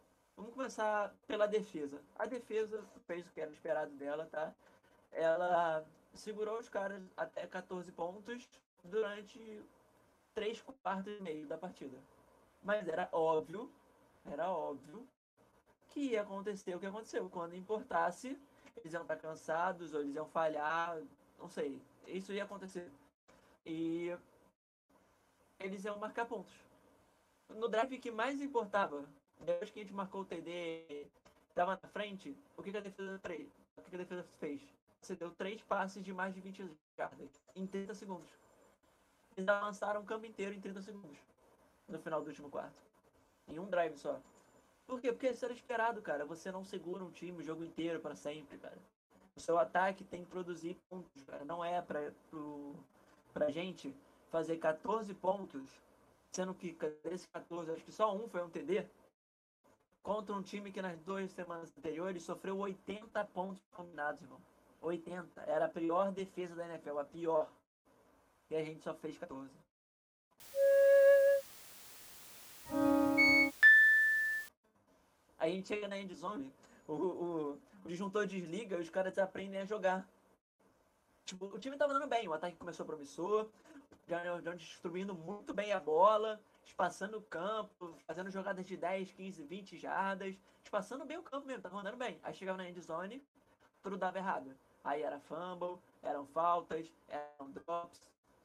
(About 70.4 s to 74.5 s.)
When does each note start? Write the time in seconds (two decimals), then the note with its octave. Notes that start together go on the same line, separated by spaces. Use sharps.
70.54 C#5
72.69 C#4 D#4
73.17 C#7
73.63 A6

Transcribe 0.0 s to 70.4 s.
vamos começar pela defesa. A defesa fez o que era esperado dela, tá? Ela segurou os caras até 14 pontos durante 3 quartos e meio da partida. Mas era óbvio, era óbvio que ia acontecer o que aconteceu. Quando importasse, eles iam estar cansados ou eles iam falhar, não sei. Isso ia acontecer. E eles iam marcar pontos. No drive que mais importava, depois que a gente marcou o TD, estava na frente, o que, que a defesa fez? O que, que a defesa fez? Você deu três passes de mais de 20 jardas em 30 segundos. Eles avançaram o campo inteiro em 30 segundos. No final do último quarto. Em um drive só. Por quê? Porque isso era esperado, cara. Você não segura um time o jogo inteiro para sempre, cara. O seu ataque tem que produzir pontos, cara. Não é pra, pro, pra gente fazer 14 pontos, sendo que desses 14, acho que só um foi um TD, contra um time que nas duas semanas anteriores sofreu 80 pontos combinados, irmão. 80. Era a pior defesa da NFL, a pior. E a gente só fez 14.